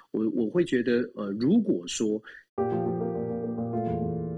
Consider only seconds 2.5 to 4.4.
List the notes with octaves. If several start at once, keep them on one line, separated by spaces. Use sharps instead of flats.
A#2 G4
F3
F3
A#3
A#2
A#2
A#3
A#2
A3 F4
E2
E2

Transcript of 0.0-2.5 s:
我我会觉得，呃，如果说。